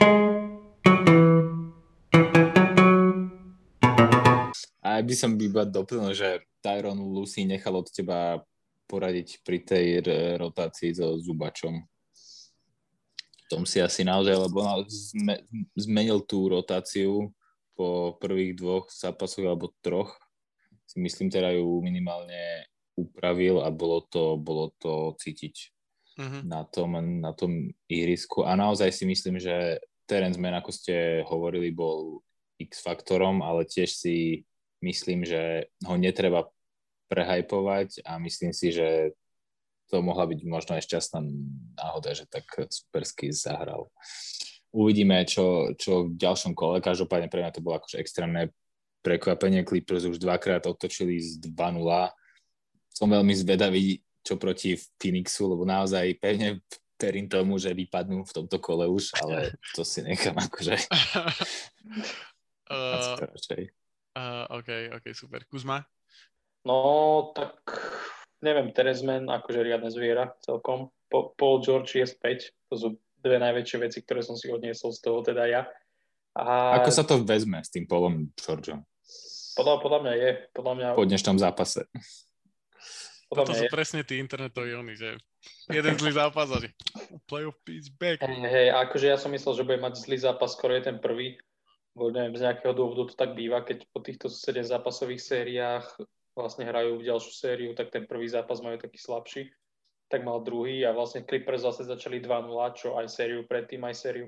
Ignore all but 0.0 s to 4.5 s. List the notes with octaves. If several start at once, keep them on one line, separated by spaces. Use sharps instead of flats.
G#3
F#3
E3
E3
E3
F#3
F#3
B2
A#2
B2
B2